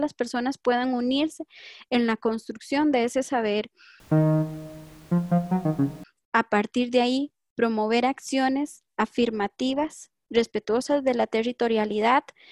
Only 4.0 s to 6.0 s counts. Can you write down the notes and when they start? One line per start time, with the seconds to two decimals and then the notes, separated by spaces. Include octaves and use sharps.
4.11 D#3
5.11 F3
5.31 F3
5.51 F#3
5.65 D#3
5.79 C#3